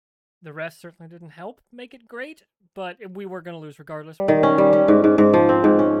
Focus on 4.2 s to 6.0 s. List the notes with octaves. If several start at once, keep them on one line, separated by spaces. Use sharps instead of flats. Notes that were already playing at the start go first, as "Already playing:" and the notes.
Already playing: G3
D#3
C#4
G3
C#4
G#2
G#2
G#2
F3
C4
G#2
C#4